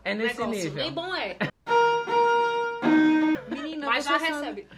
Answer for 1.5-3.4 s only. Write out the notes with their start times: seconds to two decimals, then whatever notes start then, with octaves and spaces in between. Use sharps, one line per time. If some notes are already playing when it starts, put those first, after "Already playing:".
1.67 A#4
2.07 A#4
2.81 D#4